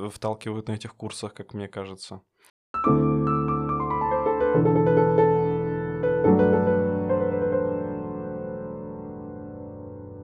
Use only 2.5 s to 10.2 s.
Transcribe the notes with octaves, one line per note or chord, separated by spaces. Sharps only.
E6
D2 D3 A3 C4 E4 D6
E6
D6
D6
C6
B5
A5
C5
A4
B4
E1 E2 D3 A4
A4
A4
B4
A4
A4
B4
G2 F#3 A3 D4 A4
B4
A4
B4
C5
B4
B4
B4
C5